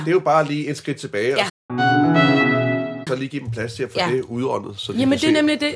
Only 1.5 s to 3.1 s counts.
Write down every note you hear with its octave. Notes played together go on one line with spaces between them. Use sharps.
B2
C#3 F#5
D3
E3
C#3 E5
C#3
B2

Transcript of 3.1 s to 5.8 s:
så lige give dem plads til at få Ja. det udåndet. Så de Jamen det er nemlig det.